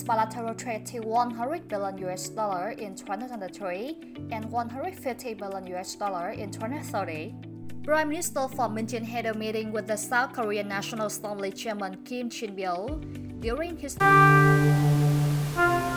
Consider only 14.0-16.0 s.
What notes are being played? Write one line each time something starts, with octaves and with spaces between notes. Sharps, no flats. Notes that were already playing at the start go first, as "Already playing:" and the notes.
Already playing: D3 G4
C3 F4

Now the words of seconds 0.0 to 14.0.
bilateral trade to 100 billion US dollar in 2023 and 150 billion US dollar in 2030. Prime Minister Pham Minh Chinh had a meeting with the South Korean National Assembly Chairman Kim Jin-pyo during his